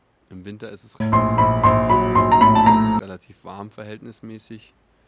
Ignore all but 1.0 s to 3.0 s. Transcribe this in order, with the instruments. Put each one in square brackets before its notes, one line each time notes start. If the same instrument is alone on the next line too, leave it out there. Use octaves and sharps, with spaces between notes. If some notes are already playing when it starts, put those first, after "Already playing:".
Already playing: [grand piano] A2
[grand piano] A#1 [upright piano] C6
[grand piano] A#1 [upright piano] B5
[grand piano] A#1 [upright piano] C6
[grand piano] F#3 [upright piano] B5
[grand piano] A#1 [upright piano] C6
[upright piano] A#5
[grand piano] A2 [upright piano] B5
[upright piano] A5
[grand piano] A3 [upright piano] A#5